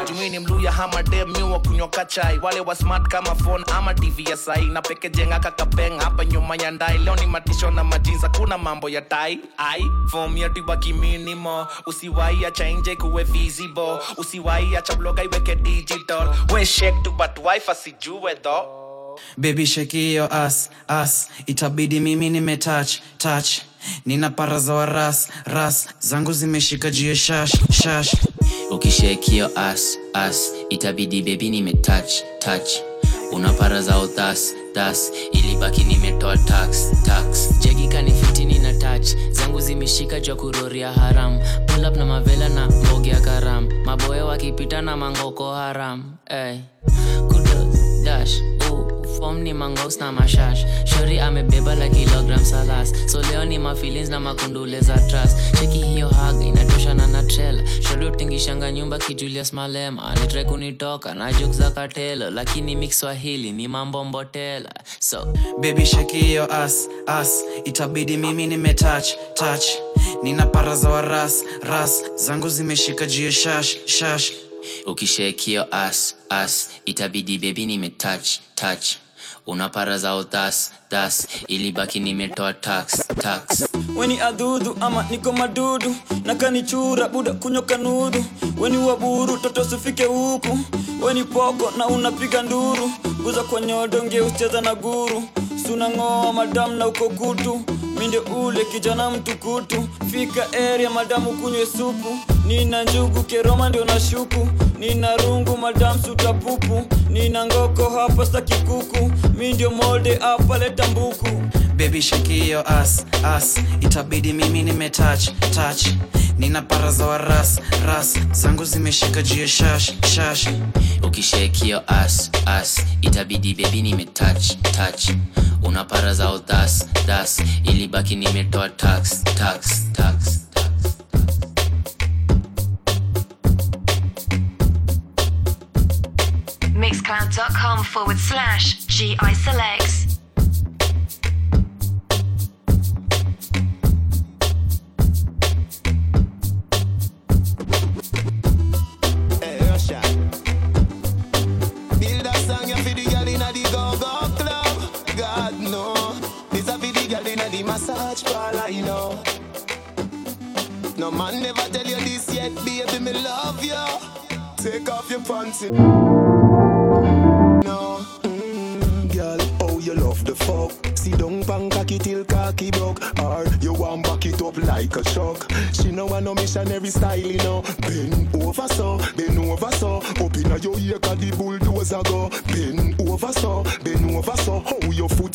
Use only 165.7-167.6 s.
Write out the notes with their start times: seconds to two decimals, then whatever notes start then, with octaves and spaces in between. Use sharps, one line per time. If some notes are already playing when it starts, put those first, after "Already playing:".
Already playing: A#2
165.78 A#1
165.83 E4
165.94 F3
166.06 D4
166.10 A#3
166.26 A#2 F4
166.42 A#1
166.53 F4
166.58 F3 G4
166.75 A#3
166.91 F2 F4
167.06 F1 D4
167.23 D3 E4
167.39 G3 D4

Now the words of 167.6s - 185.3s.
know. Mm, girl, oh you love the fuck. See down pan cocky till cocky broke. Or you want back it up like a truck. She know want no missionary style, you know. Bend over so, bend over so. Up inna your ear 'cause the bulldozer go. Bend over so, bend over so. How your foot